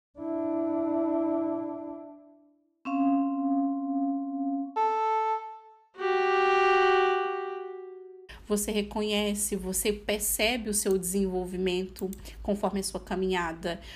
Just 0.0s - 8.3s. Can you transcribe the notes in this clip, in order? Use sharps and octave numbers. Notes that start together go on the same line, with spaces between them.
D4 E4
C4 C#4 F5
A4
F#4 G4